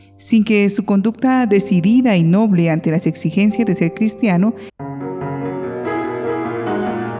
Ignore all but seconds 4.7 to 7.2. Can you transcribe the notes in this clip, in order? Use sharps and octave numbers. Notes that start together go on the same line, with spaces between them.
C#3
F#3 A#3
C#3
F#3 A#3
B2
A#3 E4 G#4
B2
A#3 E4 G#4
A#2
G#3 D#4 F#4
A#2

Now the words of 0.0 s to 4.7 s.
sin que su conducta decidida y noble ante las exigencias de ser cristiano